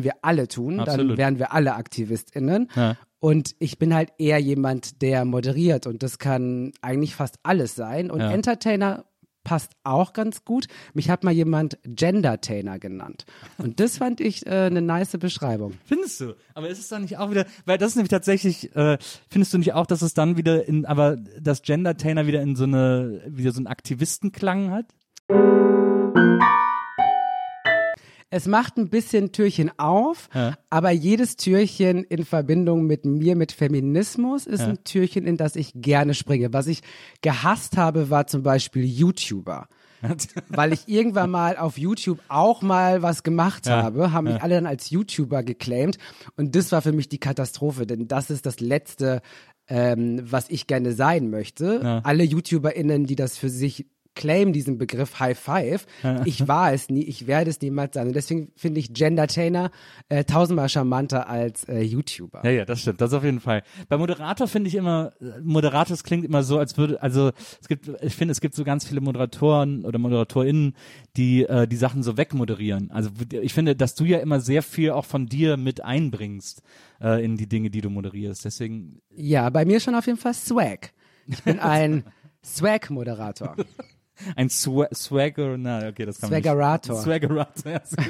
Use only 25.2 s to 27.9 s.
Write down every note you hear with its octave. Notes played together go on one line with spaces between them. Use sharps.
G3 G#3 B3
F3 A#3 F#6 G6
A#5 B5 C#6 D6 A6 A#6
F#5 G5
E5 A6 B6 F#7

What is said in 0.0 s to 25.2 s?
wir alle tun. Dann Absolut. wären wir alle AktivistInnen. Ja. Und ich bin halt eher jemand, der moderiert und das kann eigentlich fast alles sein. Und Ja. Entertainer passt auch ganz gut. Mich hat mal jemand Gendertainer genannt. Und das fand ich äh, eine nice Beschreibung. Findest du? Aber ist es dann nicht auch wieder, weil das ist nämlich tatsächlich, äh, findest du nicht auch, dass es dann wieder in, aber das Gendertainer wieder in so eine, wieder so einen Aktivistenklang hat?